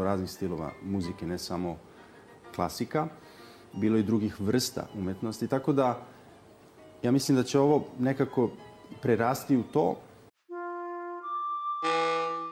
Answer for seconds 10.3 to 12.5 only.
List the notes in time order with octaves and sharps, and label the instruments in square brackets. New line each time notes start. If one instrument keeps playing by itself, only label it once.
[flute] F4
D6
[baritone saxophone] E3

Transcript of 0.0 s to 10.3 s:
raznih stilova muzike, ne samo klasika, bilo i drugih vrsta umetnosti, tako da ja mislim da će ovo nekako prerasti u to,